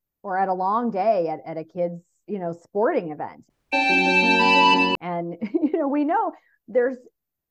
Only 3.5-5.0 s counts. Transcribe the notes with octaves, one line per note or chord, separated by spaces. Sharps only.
C#4 G5 A5
F#3
C#4
A#3
A#3 A5 B5
C#4
F#3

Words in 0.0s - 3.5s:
or at a long day at, at a kid's, you know, sporting event.